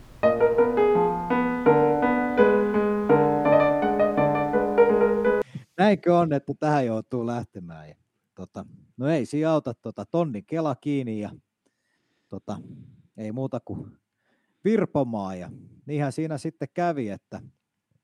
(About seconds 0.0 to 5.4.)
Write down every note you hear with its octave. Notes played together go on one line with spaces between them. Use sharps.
A#2 D#5
A#4
B3 A#4
G#4
F3
B3
D3 A#4
B3
G#3 B4
G#3
D3 A#4
D3 D5
D#5
D5
G#3 F#5
D#5
D3 D5
D5
G#3 B4
A#4
G#3
A#4
G#3 B4